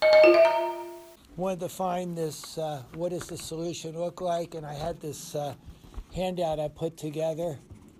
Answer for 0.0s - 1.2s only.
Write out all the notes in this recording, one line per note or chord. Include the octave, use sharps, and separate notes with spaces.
D#5
D#5
F4
E5
A#5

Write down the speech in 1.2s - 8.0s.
wanted to find this uh, what does the solution look like, and I had this uh, handout I put together.